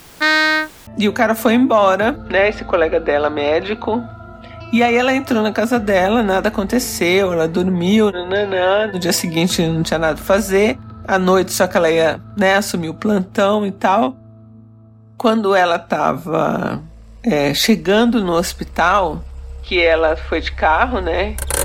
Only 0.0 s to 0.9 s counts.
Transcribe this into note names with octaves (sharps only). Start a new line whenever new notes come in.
D#4